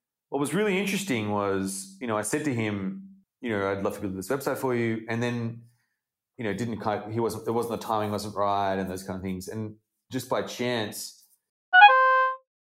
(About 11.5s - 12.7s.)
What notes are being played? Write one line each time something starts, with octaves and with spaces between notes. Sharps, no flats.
F#5
G#5
C5